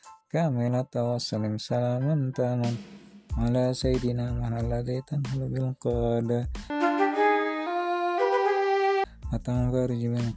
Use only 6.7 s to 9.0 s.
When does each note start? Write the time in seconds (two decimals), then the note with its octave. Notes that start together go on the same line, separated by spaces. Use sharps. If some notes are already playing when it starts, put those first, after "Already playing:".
Already playing: D4
6.80 F4
6.98 G4
7.15 D#4 G#4
7.66 F4
8.18 G4 B4
8.31 B4
8.44 G#4